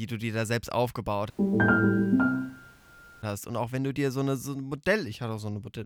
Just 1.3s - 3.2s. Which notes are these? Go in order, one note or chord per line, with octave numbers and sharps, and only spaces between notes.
G3
A2
G6
A2 F6
G3
G3
C3
F6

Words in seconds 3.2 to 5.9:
hast. Und auch wenn du dir so eine, so ein Modell, ich hatte auch so eine Modell,